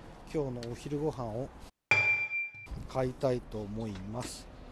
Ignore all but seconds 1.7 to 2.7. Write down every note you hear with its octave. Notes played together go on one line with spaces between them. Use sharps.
D7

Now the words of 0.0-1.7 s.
今日のお昼ご飯を